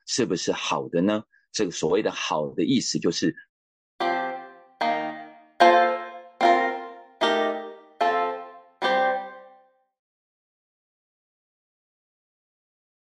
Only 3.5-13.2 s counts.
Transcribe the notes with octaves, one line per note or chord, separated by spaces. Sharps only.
F3 C4 G4
D#3 A#3 D#4
A#3 F4 A4 C5
C4 F4 A#4
A3 D#4 G4 A#4
F3 C4 F4 A4
G3 C4 G4 C5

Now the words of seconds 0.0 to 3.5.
是不是好的呢？这个所谓的好的意思，就是